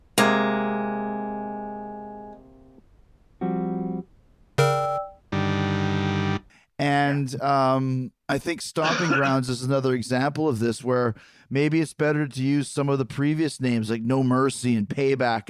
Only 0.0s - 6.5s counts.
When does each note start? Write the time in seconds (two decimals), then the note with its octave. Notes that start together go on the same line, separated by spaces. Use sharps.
0.18 C3 G#3 A#3
3.41 F3 G3 C4 F#4
4.58 C#3 A#4 D5 G5 E6
5.32 G2 D3 D#3 G3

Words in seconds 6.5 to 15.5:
and um, i think stomping grounds is another example of this where maybe it's better to use some of the previous names like no mercy and payback